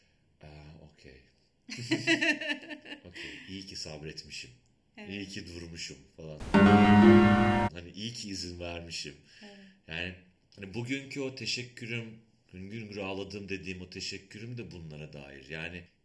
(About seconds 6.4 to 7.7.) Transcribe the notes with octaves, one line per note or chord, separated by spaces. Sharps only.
G2
G#2
G#2
A#2